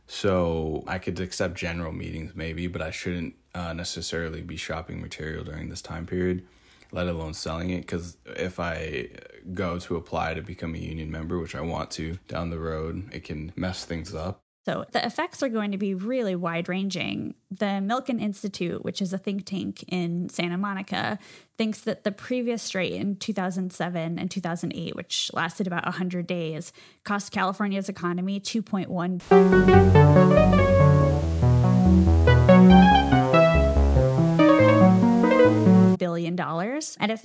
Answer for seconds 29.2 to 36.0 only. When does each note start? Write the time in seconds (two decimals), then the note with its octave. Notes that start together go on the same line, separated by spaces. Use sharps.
29.31 F#3 G4
29.52 G1 F#4
29.68 F#4
29.73 F#2 G4
29.95 D3 A4
30.16 F#3 C#5
30.31 D5
30.37 G1 D#5
30.53 D5
30.58 F#2 C#5
30.80 D3
31.00 E2
31.22 E2
31.42 B2
31.64 F#3
31.85 E2
32.06 E2
32.27 B2 B4
32.49 F#3 C#5
32.70 C#2 G5
32.82 G#5
32.91 C#2 G5
33.12 C3 F#5
33.33 E3 E5
33.54 C#2
33.75 C#2
33.96 C3
34.18 E3
34.39 D#4 D5
34.49 C#5
34.59 A2 C5
34.68 C#5
34.81 F#3
35.02 A#3
35.23 D#4 B4
35.31 C5
35.39 B4
35.45 A2
35.66 F#3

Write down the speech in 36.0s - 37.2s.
billion. And it's